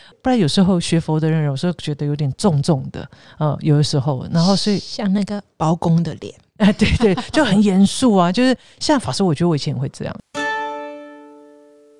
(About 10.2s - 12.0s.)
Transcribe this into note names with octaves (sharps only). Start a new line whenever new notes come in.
D4 A4 A5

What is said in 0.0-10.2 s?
不然有时候学佛的人有时候觉得有点重重的，呃有的时候，然后所以像那个包公的脸。哎，对对，就很严肃啊！就是像法师，我觉得我以前也会这样。